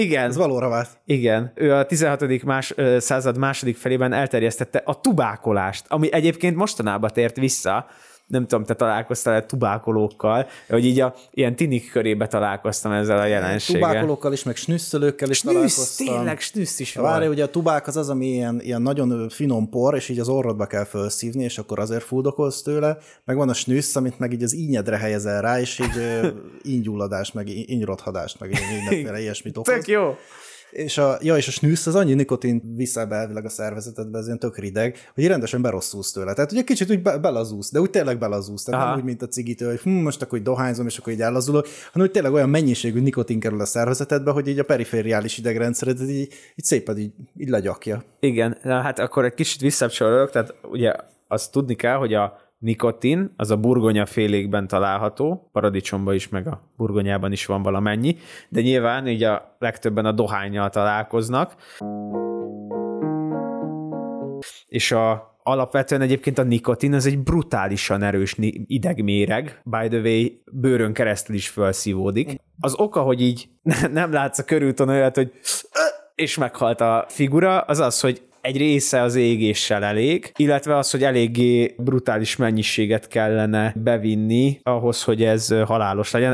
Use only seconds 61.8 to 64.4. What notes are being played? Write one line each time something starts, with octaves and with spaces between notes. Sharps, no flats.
G#2
G#3 F4 A#4
G#2
G#3 F4 A#4
D#3
A#3 C#4
D#3
A#3 C#4
C#3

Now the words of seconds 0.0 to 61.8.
igen. Ez valóra vált. Igen. Ő a 16. Más, század második felében elterjesztette a tubákolást, ami egyébként mostanában tért vissza, nem tudom, te találkoztál-e tubákolókkal, hogy így a ilyen tinik körébe találkoztam ezzel a jelenséggel. Tubákolókkal is, meg snüsszelőkkel is snüssz, találkoztam. tényleg snüssz is van. Várj, ugye a tubák az az, ami ilyen, ilyen nagyon finom por, és így az orrodba kell felszívni, és akkor azért fuldokolsz tőle, meg van a snüssz, amit meg így az ínyedre helyezel rá, és így ínygyulladás, meg ínyrothadást, meg mindenféle ilyesmit okoz. Tök jó. És a, ja, és a snűsz az annyi nikotin vissza be elvileg a szervezetedbe, ez ilyen tök rideg, hogy rendesen berosszulsz tőle. Tehát ugye kicsit úgy be, belazúsz, de úgy tényleg belazúsz. Tehát Aha. nem úgy, mint a cigitől, hogy hm, most akkor így dohányzom, és akkor így ellazulok, hanem hogy tényleg olyan mennyiségű nikotin kerül a szervezetedbe, hogy így a perifériális idegrendszered így, így szépen így, így legyakja. Igen, na hát akkor egy kicsit visszapcsolok, tehát ugye azt tudni kell, hogy a nikotin, az a burgonya félékben található, paradicsomban is, meg a burgonyában is van valamennyi, de nyilván így a legtöbben a dohányjal találkoznak,